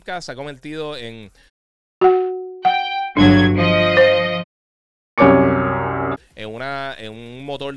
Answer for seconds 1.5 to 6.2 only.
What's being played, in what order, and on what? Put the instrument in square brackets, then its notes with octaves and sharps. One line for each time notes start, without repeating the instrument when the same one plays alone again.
[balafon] F#4 F#5
[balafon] F#5 [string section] G5
[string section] G1 F#3 G#6 [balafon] D4
[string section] F3 D#5
[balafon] C5
[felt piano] C2 F#2 C#5 G#5 D6 C#7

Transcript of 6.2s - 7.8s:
en, una, en un motor